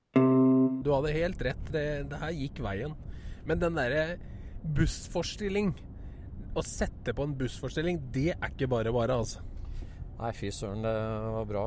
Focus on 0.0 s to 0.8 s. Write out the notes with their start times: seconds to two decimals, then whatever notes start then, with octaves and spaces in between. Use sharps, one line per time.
0.16 C3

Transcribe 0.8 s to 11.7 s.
Du hadde helt rett. Det, det her gikk veien. Men den derre bussforstilling Å sette på en bussforstilling, det er ikke bare bare, altså. Nei, fy søren, det var bra.